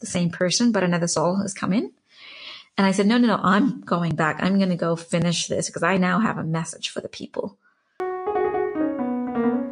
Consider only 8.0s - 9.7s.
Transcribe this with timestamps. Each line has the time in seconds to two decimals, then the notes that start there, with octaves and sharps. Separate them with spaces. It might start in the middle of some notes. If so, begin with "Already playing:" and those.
Already playing: F#4
8.27 G#4
8.35 F#4
8.44 G#4
8.54 F#4
8.75 D#4
8.81 C#4
8.99 B3
9.27 B3
9.35 A#3
9.44 B3
9.53 C#4